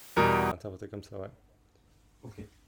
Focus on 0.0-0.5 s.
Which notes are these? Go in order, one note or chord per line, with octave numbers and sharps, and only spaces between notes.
E2 B2 G3 A#4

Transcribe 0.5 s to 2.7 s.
interprété comme ça, ouais. ok.